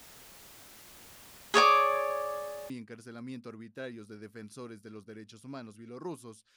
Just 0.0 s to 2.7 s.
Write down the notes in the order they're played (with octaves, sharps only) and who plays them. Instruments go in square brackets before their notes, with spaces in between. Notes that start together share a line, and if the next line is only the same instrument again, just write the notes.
[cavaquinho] G#4 C#5 D5 D6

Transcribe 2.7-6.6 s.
y encarcelamiento arbitrarios de defensores de los derechos humanos bielorrusos